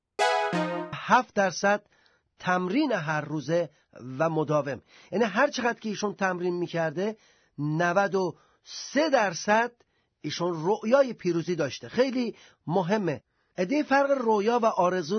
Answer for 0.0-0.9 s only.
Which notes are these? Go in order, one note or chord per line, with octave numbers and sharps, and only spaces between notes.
G#4 B4 E5 F#5 G#5
F3 D#4